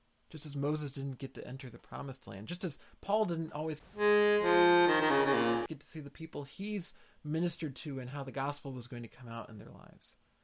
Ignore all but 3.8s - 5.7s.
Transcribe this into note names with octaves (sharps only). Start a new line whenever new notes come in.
G#3
F3
D#3
D#3
C#3
C#3
A#2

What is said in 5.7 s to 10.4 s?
get to see the people he's ministered to and how the gospel was going to come out in their lives